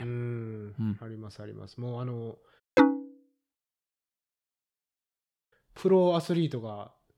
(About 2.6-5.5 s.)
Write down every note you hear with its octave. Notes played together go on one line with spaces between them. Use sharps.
C#4 D#4 B4